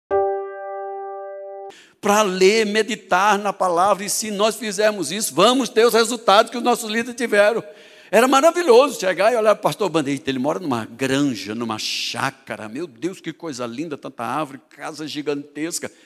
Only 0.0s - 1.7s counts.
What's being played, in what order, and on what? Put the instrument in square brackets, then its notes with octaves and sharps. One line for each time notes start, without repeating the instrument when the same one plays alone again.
[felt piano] G4 D5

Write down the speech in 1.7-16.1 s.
para ler, meditar na palavra. E se nós fizermos isso, vamos ter os resultados que os nossos líderes tiveram. Era maravilhoso chegar e olhar para o pastor Bandeira. Ele mora numa granja, numa chácara. Meu Deus, que coisa linda, tanta árvore, casa gigantesca.